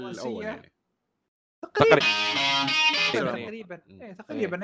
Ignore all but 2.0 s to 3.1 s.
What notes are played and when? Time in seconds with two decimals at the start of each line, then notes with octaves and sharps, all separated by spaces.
2.01 G#3 D#4
2.36 C#3
2.68 D#4
2.94 G#4 D5